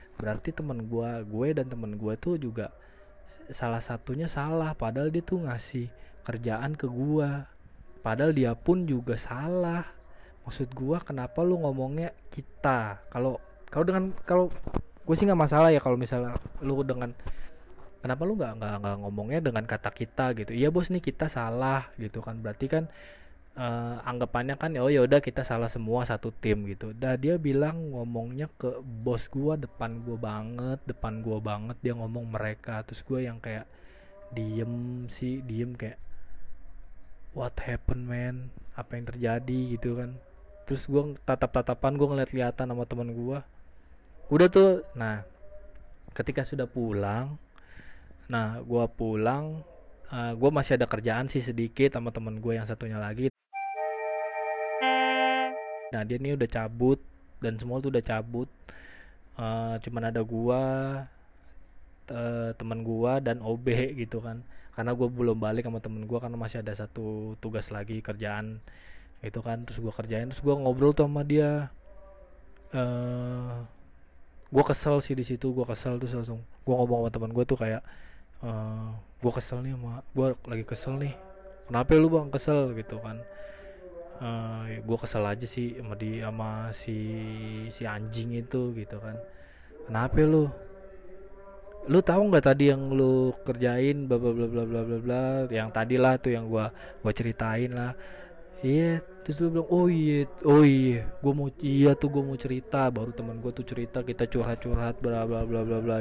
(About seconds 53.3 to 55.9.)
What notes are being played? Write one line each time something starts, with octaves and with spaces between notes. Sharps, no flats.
G5
A4 D#5 G5
C4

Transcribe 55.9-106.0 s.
Nah dia ini udah cabut dan semua tuh udah cabut. Uh, cuman ada gue uh, teman gue dan OB gitu kan. Karena gue belum balik sama temen gue karena masih ada satu tugas lagi kerjaan itu kan. Terus gue kerjain terus gue ngobrol tuh sama dia. Uh, gue kesel sih di situ gue kesel terus langsung. Gue ngomong sama temen gue tuh kayak uh, gue kesel nih sama gue lagi kesel nih kenapa lu bang? Kesel gitu kan. Uh, eh, gue kesel aja sih sama di sama si si anjing itu gitu kan. Kenapa lu? Lu tahu nggak tadi yang lu kerjain bla bla bla bla bla bla? Yang tadi lah tuh yang gua gua ceritain lah. Iya terus lu bilang oh iya oh iya gua mau iya tuh gua mau cerita. Baru teman gua tuh cerita kita curhat curhat bla bla bla bla bla.